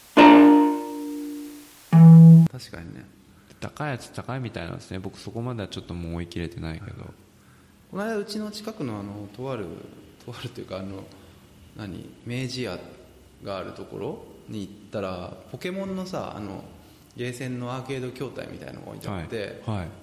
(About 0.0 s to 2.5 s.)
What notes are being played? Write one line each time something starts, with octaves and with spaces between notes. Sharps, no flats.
D4 F4 A#4 D5 A5 A#5
E3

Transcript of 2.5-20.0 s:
確かにね。高いやつ高いみたいなんですね。僕そこまではちょっともう追い切れてないけどこの間うちの近くのあのとあるとあるというかあの何明治屋があるところに行ったらポケモンのさあのゲーセンのアーケード筐体みたいなのが置いてあって、はいはい。